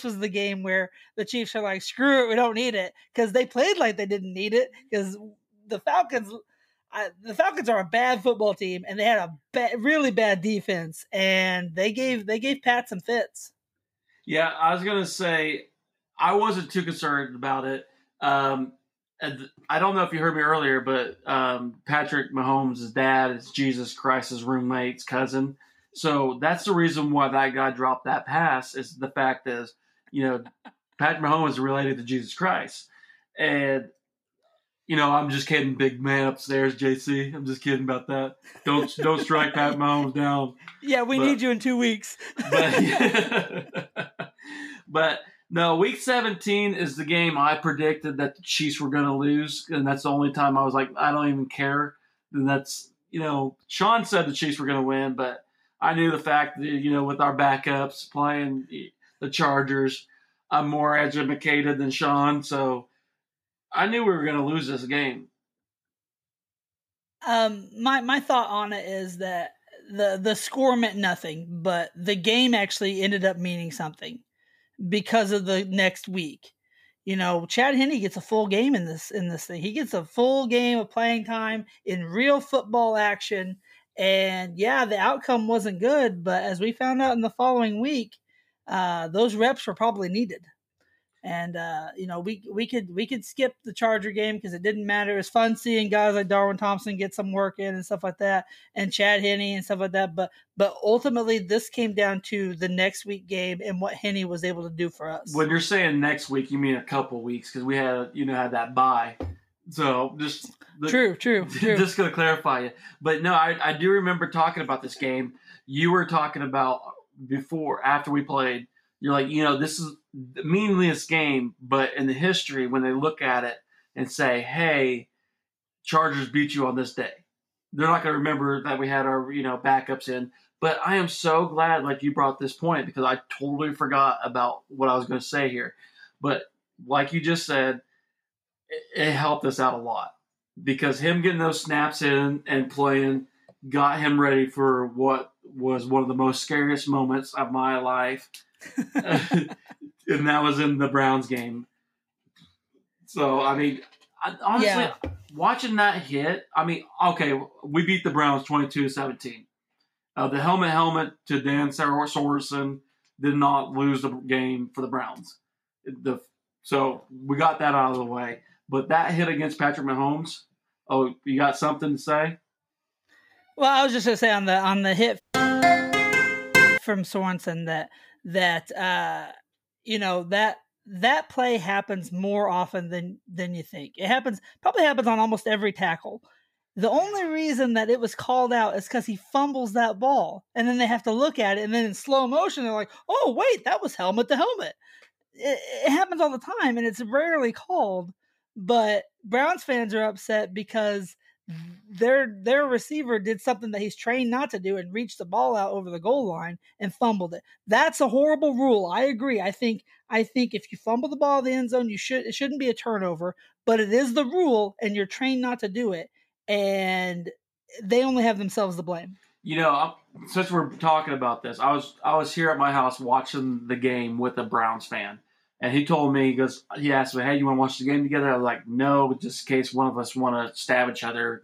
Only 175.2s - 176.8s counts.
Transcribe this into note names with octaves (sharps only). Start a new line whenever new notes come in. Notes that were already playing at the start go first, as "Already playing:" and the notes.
C4
F4
G#4
C5
C5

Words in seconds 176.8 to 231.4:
from Sorensen that that uh you know that that play happens more often than than you think. It happens probably happens on almost every tackle. The only reason that it was called out is because he fumbles that ball, and then they have to look at it, and then in slow motion they're like, "Oh, wait, that was helmet to helmet." It, it happens all the time, and it's rarely called. But Browns fans are upset because their their receiver did something that he's trained not to do and reached the ball out over the goal line and fumbled it. That's a horrible rule. I agree. I think I think if you fumble the ball in the end zone, you should it shouldn't be a turnover, but it is the rule and you're trained not to do it and they only have themselves to blame. You know, since we're talking about this, I was I was here at my house watching the game with a Browns fan, and he told me he goes he asked me, "Hey, you want to watch the game together?" I was like, "No, just in case one of us want to stab each other